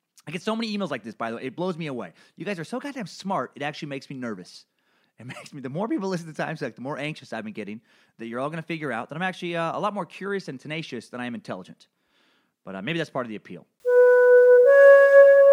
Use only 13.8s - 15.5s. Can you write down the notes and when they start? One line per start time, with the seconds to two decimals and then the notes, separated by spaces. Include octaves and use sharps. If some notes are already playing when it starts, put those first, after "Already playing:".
13.86 B4
14.64 C#5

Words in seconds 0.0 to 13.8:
I get so many emails like this, by the way. It blows me away. You guys are so goddamn smart, it actually makes me nervous. It makes me, the more people listen to Time Suck, the more anxious I've been getting that you're all going to figure out that I'm actually uh, a lot more curious and tenacious than I am intelligent. But uh, maybe that's part of the appeal.